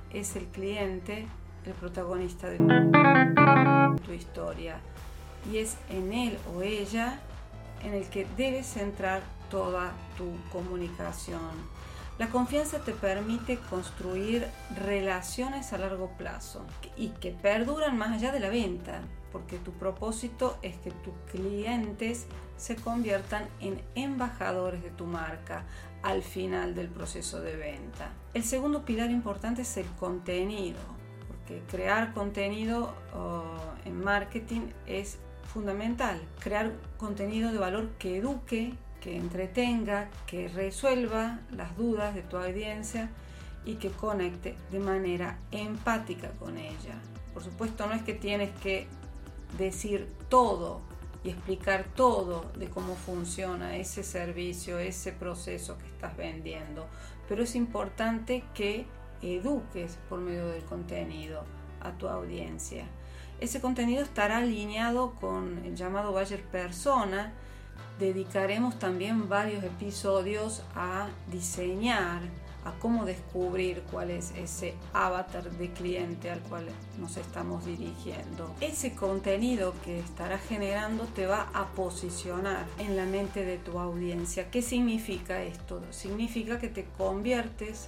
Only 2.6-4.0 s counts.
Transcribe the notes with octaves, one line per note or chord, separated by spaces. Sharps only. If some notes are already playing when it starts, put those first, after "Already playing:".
Already playing: C#3 E3 G#3
B3
D4
C#4
C4
C#3 E3 G#3 D4
C#4
C4
C#4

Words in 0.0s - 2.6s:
es el cliente el protagonista de